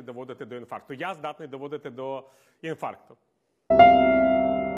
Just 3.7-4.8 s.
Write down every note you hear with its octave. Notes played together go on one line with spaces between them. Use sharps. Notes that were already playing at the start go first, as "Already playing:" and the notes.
Already playing: C2 E5
F5